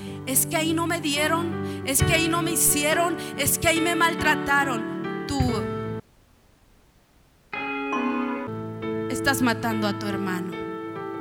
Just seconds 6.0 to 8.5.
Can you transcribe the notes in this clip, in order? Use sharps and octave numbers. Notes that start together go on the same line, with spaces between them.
C#4 G#4
B3 D#4 C6